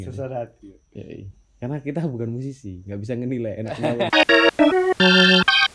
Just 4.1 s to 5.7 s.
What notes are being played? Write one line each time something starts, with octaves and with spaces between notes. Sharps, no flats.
D#4 C#5 D#5 F#5 G#5 A#5
E4 A#4 C#5 A#5
D4 D#4 E5
F#4
F#3 A5 F6 G6
G5 C#6 D#6 G6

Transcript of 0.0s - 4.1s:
kan? sesat hati. Ya, iya. karena kita bukan musisi nggak bisa ngenilai enak enggak